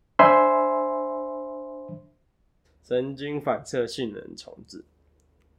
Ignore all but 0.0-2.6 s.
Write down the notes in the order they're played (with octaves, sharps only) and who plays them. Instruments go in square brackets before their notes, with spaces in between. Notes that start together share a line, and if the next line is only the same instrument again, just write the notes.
[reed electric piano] D4 C5 E5 G#5 B5 C6